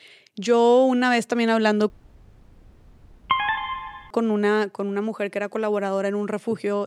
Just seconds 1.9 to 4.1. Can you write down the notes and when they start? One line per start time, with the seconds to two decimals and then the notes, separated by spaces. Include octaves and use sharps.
3.31 C6
3.40 G#5
3.49 A5
3.57 C6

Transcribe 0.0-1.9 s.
Yo una vez también hablando